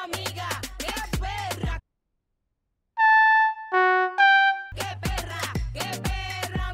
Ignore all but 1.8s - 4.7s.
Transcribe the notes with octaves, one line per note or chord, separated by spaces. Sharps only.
A5
F#4
G5